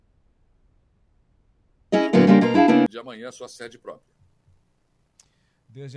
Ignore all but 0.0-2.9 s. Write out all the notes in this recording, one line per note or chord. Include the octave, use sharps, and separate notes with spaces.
C#4 E4 G#4 D#5
A#2 D3 F#3 A#3 B3 E4
C#3 G3 A#3 D4 G4 C5
B2 A#3 C5 A#5
D4 E4 G#4 F5 A5
C#3 A#3 B3 D4 E4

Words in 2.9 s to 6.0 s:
de amanhã, sua sede própria desde